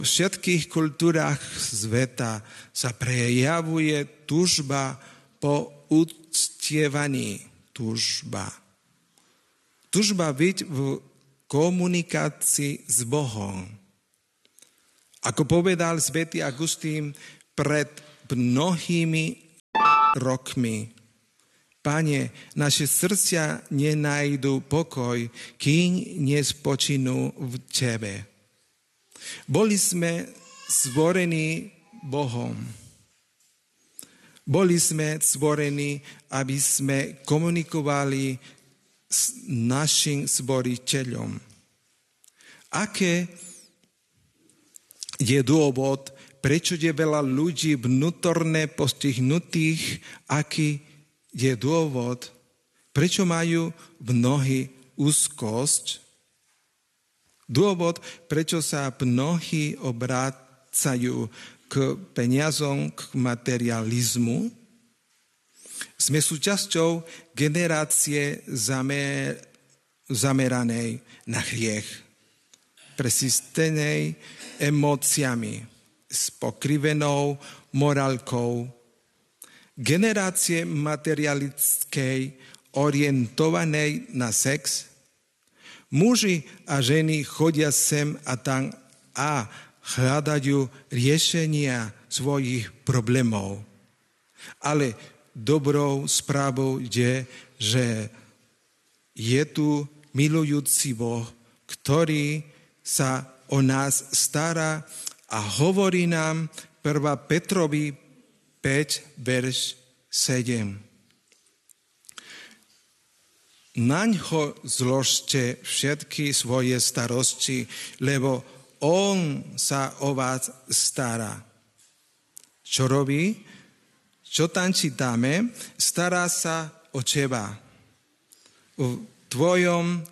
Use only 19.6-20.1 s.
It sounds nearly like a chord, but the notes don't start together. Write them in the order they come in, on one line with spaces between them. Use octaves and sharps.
A5 D6 E6